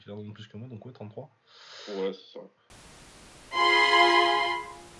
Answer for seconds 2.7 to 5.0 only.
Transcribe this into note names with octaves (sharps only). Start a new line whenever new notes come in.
F4 G#4 B5 C6